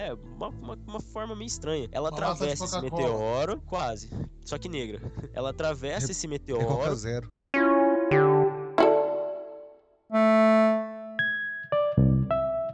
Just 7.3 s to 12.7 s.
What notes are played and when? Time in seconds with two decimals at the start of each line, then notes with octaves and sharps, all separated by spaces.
7.54 C#4 E4 F4 C#5
8.11 D3 G4
8.78 E4 F#4 A4 D5
10.12 A3
11.19 G#6
11.72 D5
11.97 C2
12.31 E5